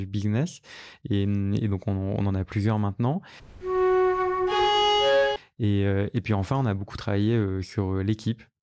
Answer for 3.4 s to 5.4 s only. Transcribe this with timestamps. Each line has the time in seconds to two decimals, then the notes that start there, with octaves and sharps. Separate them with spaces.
3.61 F#4
4.49 G#4
5.00 C#5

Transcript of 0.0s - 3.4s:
business, et, donc on, on, en a plusieurs maintenant.